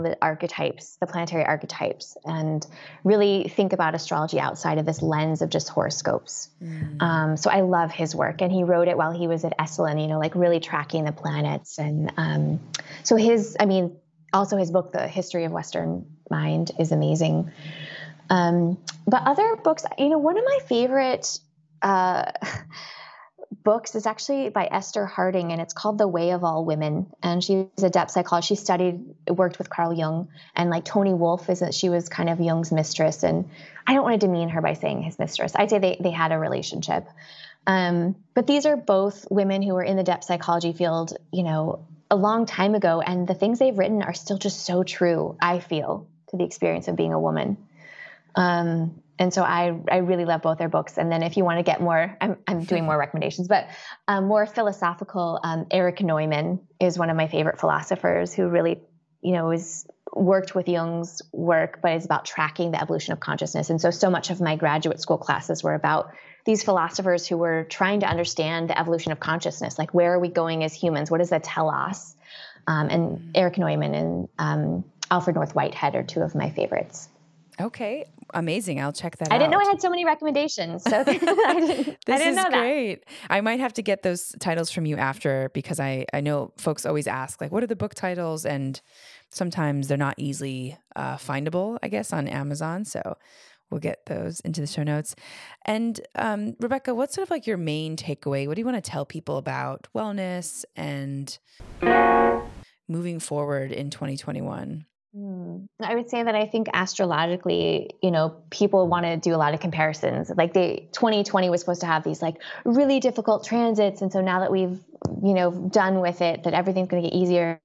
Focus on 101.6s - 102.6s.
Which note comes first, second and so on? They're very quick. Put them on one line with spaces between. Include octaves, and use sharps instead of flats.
F3 A#3 F#4 C#4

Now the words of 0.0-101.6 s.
the archetypes, the planetary archetypes, and really think about astrology outside of this lens of just horoscopes. Mm. Um, so I love his work, and he wrote it while he was at Esalen, you know, like really tracking the planets. And um, so his, I mean, also his book, The History of Western Mind, is amazing. Um, but other books, you know, one of my favorite. Uh, books is actually by Esther Harding, and it's called The Way of All Women. And she's a depth psychologist. She studied, worked with Carl Jung, and like Toni Wolff is that she was kind of Jung's mistress. And I don't want to demean her by saying his mistress. I'd say they they had a relationship. Um, but these are both women who were in the depth psychology field, you know, a long time ago, and the things they've written are still just so true. I feel to the experience of being a woman. Um, and so I, I really love both their books. And then if you want to get more, I'm, I'm doing more recommendations, but um, more philosophical, um, Erich Neumann is one of my favorite philosophers who really, you know, is worked with Jung's work, but is about tracking the evolution of consciousness. And so, so much of my graduate school classes were about these philosophers who were trying to understand the evolution of consciousness. Like, where are we going as humans? What does that tell us? Um, and Erich Neumann and um, Alfred North Whitehead are two of my favorites. Okay, amazing. I'll check that I out. didn't know I had so many recommendations. So I didn't, this I didn't is great. I might have to get those titles from you after because I I know folks always ask like, what are the book titles, and sometimes they're not easily uh, findable. I guess on Amazon. So we'll get those into the show notes. And um, Rebecca, what's sort of like your main takeaway? What do you want to tell people about wellness and